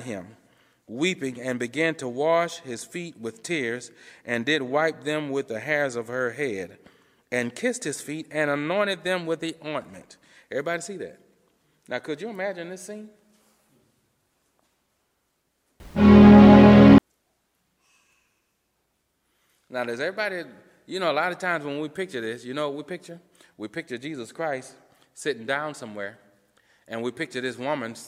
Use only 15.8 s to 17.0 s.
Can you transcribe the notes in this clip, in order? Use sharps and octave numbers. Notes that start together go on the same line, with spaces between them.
E2 B2 G#3 C#4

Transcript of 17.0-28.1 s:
Now, does everybody, you know, a lot of times when we picture this, you know we picture? We picture Jesus Christ sitting down somewhere, and we picture this woman